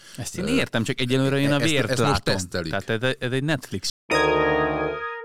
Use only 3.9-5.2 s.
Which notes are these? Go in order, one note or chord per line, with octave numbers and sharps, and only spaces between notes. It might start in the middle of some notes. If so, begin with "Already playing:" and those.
D2 D#3 A#4 D#6 G#6